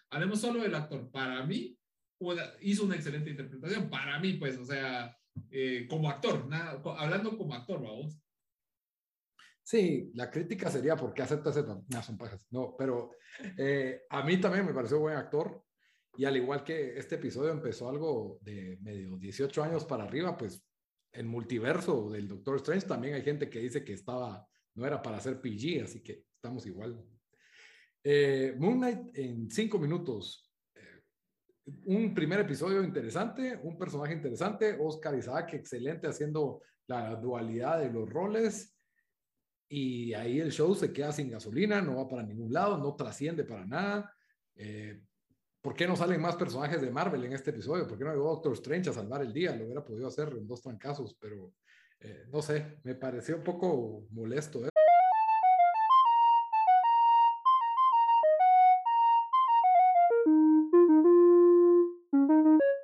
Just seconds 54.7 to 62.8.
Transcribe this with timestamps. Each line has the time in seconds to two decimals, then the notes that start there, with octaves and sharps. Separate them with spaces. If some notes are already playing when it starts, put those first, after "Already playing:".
54.76 D#5
54.88 F5
55.00 F#5
55.12 A5
55.27 A5
55.43 F#5
55.59 F5
55.74 A5
55.90 C6
56.05 A#5
56.52 A5
56.67 F#5
56.84 A#5
57.45 C6
57.61 A#5
57.77 C6
57.92 A#5
58.08 A#5
58.23 D#5
58.39 F#5
58.86 A#5
59.33 C6
59.48 A#5
59.64 F#5
59.75 F5
59.79 F#5
59.95 F5
60.10 A#4
60.26 D#4
60.73 F4
60.88 D#4
61.04 F4
62.13 C#4
62.29 D#4
62.44 D#4
62.60 C#5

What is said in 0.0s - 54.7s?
Hablemos solo del actor. Para mí, hizo una excelente interpretación. Para mí, pues, o sea, eh, como actor, nada, hablando como actor, vamos. Sí, la crítica sería por qué acepta ese no, son pajas. No, pero eh, a mí también me pareció buen actor. Y al igual que este episodio empezó algo de medio 18 años para arriba, pues el multiverso del Doctor Strange también hay gente que dice que estaba, no era para hacer PG, así que estamos igual. Eh, Moon Knight en cinco minutos. Eh, un primer episodio interesante, un personaje interesante, Oscar Isaac excelente haciendo la dualidad de los roles y ahí el show se queda sin gasolina, no va para ningún lado, no trasciende para nada. Eh, ¿Por qué no salen más personajes de Marvel en este episodio? ¿Por qué no llegó Doctor Strange a salvar el día? Lo hubiera podido hacer en dos trancazos, pero eh, no sé, me pareció un poco molesto